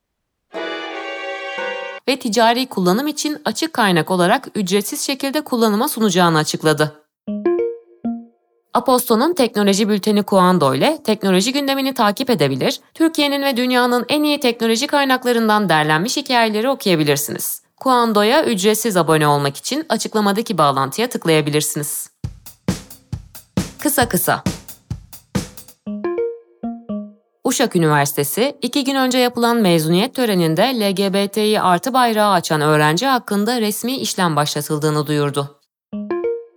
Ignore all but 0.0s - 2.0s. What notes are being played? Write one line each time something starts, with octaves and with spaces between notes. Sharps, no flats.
E4 F#4 G#4 A#4 B4 D5
G4 C#5
B4 C5 A#5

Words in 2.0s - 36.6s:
ve ticari kullanım için açık kaynak olarak ücretsiz şekilde kullanıma sunacağını açıkladı. Aposto'nun teknoloji bülteni Kuando ile teknoloji gündemini takip edebilir, Türkiye'nin ve dünyanın en iyi teknoloji kaynaklarından derlenmiş hikayeleri okuyabilirsiniz. Kuando'ya ücretsiz abone olmak için açıklamadaki bağlantıya tıklayabilirsiniz. Kısa kısa Uşak Üniversitesi, iki gün önce yapılan mezuniyet töreninde LGBTİ artı bayrağı açan öğrenci hakkında resmi işlem başlatıldığını duyurdu.